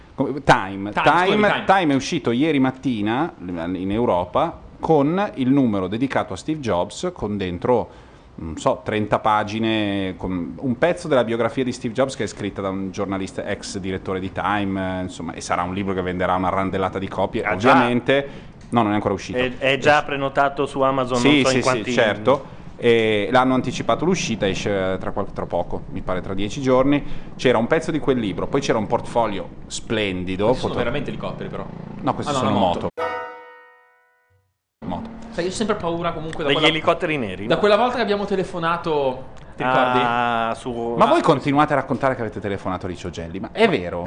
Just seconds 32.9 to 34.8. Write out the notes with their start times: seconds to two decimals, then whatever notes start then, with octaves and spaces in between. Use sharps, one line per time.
32.97 B4 E5 F#5 A#5 D#6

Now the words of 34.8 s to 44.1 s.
moto. moto. Sai, io ho sempre paura comunque da Degli quella, elicotteri neri. da no? quella volta che abbiamo telefonato. Ti ricordi? Ah, su... Ma voi continuate a raccontare che avete telefonato a Riccio Gelli, ma è vero?